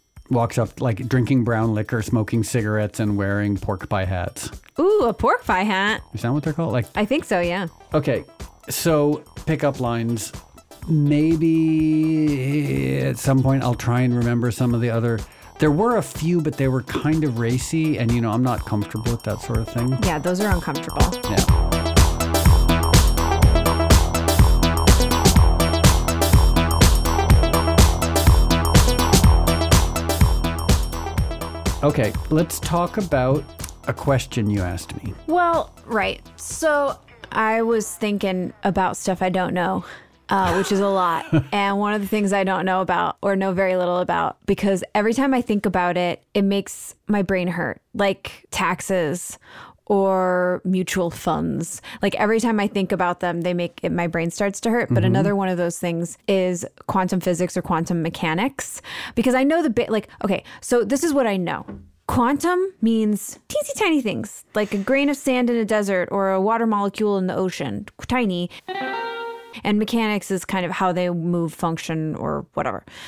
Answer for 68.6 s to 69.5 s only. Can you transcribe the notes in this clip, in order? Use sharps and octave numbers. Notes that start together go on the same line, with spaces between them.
F#4
G4
C4
G4
A#4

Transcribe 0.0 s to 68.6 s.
walks up like drinking brown liquor, smoking cigarettes, and wearing pork pie hats. Ooh, a pork pie hat. Is that what they're called? Like, I think so. Yeah. okay, so pickup lines. Maybe at some point I'll try and remember some of the other. There were a few, but they were kind of racy, and you know I'm not comfortable with that sort of thing. Yeah, those are uncomfortable. Yeah. Okay, let's talk about a question you asked me. Well, right. So I was thinking about stuff I don't know, uh, which is a lot. and one of the things I don't know about or know very little about, because every time I think about it, it makes my brain hurt, like taxes or mutual funds. Like every time I think about them, they make it, my brain starts to hurt. But another one of those things is quantum physics or quantum mechanics, because I know the bit. Like, okay, so this is what I know. Quantum means teensy tiny things, like a grain of sand in a desert or a water molecule in the ocean, tiny.